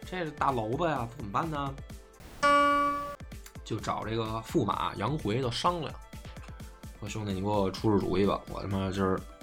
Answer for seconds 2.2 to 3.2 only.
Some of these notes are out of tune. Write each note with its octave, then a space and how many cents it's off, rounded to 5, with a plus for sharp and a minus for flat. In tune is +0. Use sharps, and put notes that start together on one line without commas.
D4 -40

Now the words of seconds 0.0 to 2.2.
这大娄子呀，怎么办呢？